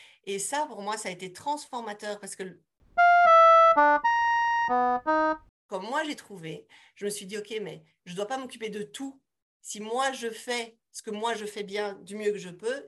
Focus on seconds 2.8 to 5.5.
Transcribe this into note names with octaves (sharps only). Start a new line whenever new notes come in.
F5
E5
D4
A#5
B3
D#4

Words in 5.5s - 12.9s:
comme moi, j'ai trouvé, je me suis dit, OK, mais je ne dois pas m'occuper de tout. Si moi, je fais ce que moi je fais bien du mieux que je peux,